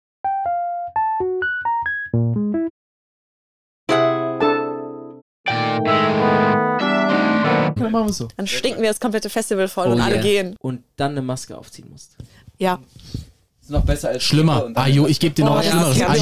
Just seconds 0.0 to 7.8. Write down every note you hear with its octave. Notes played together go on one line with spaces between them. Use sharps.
G5
F5
A5
F#4
F#6
A#5
G#6
A#2
G#3
E4
C3 C4 E4 G#4 F#5
D4 A4 A5
A#2 D#3 A3 D5 G5
A2 G#3 E5
B3
E2 G3 D4 E5
A3 C4 D#4 F#5 C6
A#2 D#3 F#3 A3 B3 C5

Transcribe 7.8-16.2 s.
Dann machen wir es so. Dann stinken wir das komplette Festival voll Oh und alle yeah. gehen. Und dann eine Maske aufziehen musst. Ja. Ist noch besser als Schlimmer. Ajo, ich gebe dir noch Oh, was das Schlimmeres.